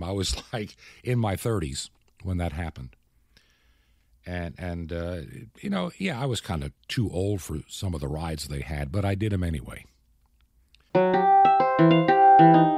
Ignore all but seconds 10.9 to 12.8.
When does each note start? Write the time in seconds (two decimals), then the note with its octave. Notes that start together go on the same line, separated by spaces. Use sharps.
10.95 F#3
11.13 G4
11.45 E5
11.60 C5
11.79 E3
11.91 F5
12.08 G4
12.39 E3
12.54 D#4